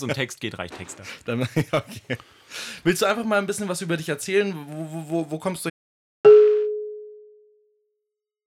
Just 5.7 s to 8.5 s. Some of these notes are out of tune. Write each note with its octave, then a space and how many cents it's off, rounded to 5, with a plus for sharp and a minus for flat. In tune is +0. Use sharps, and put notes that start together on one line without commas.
G#4 +30